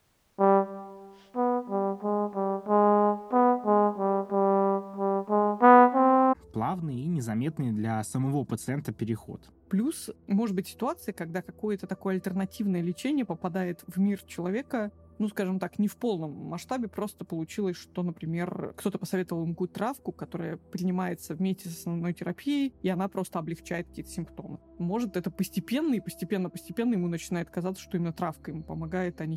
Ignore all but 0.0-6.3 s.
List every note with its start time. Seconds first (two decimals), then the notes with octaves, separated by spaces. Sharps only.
0.39 G3
1.36 B3
1.70 G3
2.02 G#3
2.35 G3
2.68 G#3
3.32 B3
3.65 G#3
3.98 G3
4.31 G3
4.96 G3
5.29 G#3
5.62 B3
5.95 C4